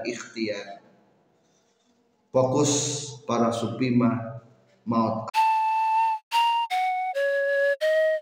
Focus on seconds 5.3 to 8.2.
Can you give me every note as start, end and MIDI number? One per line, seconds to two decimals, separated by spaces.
5.35 6.13 81
6.32 6.64 82
6.70 7.11 78
7.14 7.73 73
7.81 8.15 75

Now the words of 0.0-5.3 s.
ikhtiar fokus para supima maut